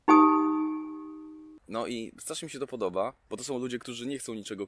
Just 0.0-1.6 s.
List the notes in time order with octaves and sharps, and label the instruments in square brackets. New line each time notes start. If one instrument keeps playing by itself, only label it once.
[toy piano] D#4 G4 G#5 D#6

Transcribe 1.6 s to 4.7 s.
No i strasznie mi się to podoba, bo to są ludzie, którzy nie chcą niczego